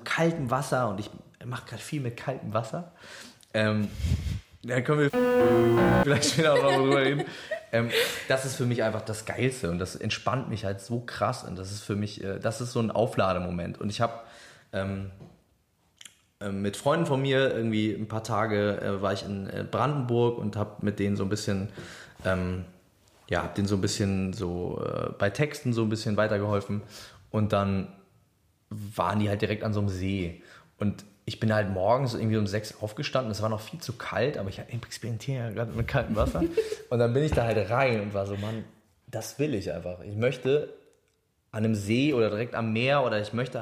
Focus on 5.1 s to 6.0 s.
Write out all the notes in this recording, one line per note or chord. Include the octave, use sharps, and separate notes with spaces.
B3
A#2
B1